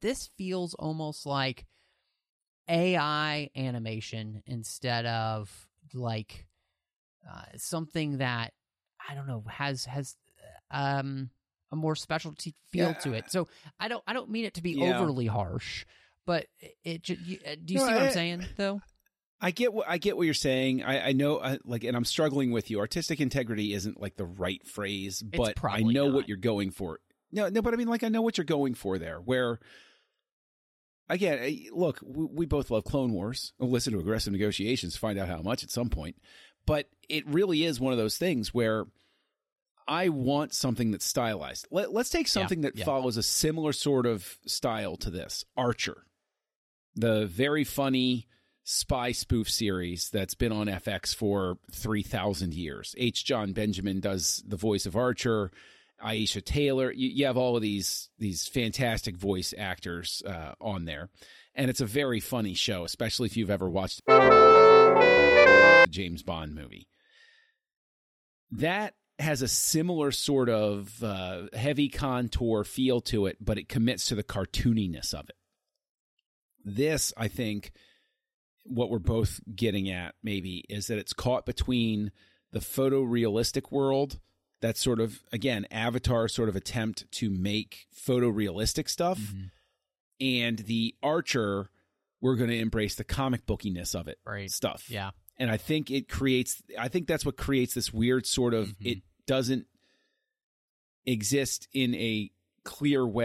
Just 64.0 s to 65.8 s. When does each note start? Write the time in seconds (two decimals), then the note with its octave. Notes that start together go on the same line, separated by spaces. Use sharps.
64.08 C3 A4
64.18 G4
64.24 D2
64.30 A4
64.39 C3
64.54 F#3
64.70 C3
64.85 F#3
64.95 A4
65.00 D2 B4
65.16 D2
65.31 D2 D5
65.46 G2 C5
65.62 E3